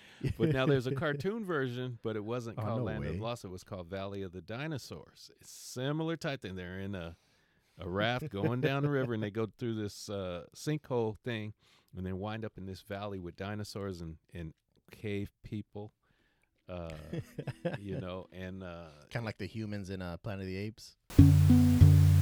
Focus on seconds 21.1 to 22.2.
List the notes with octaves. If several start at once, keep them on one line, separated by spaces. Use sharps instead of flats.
F#2 D3 C#4
B3
F#2 D3